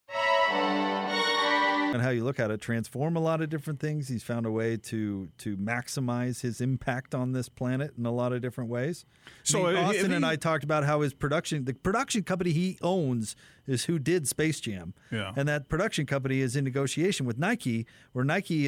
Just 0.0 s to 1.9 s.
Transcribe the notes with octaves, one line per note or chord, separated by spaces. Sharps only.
C#5 E5 A#5 B5
G2 G3 A4 F#5
A#4 C#6 F#6 A#6
D4 G4 B5